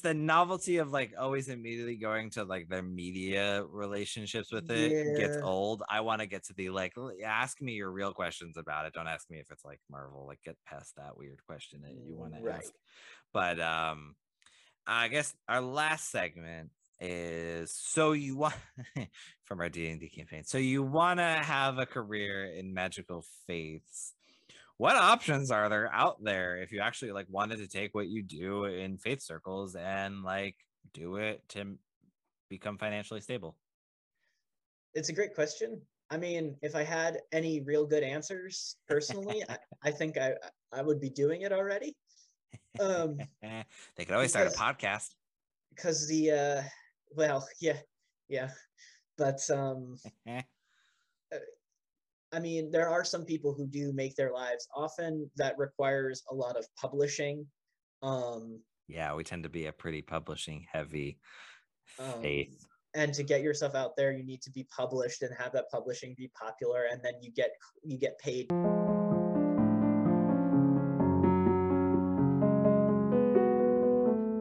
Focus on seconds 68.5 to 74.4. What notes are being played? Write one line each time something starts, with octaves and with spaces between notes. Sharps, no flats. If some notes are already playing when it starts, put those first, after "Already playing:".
Already playing: F3
G#3
G#3
F3
D4
A2
D4
F3
C#4
C#3
C#4
F#2
F#3
F#3
C#4
F#3
C#3
G#3
G#3
G#3
B3
F#4
B3
B3
A3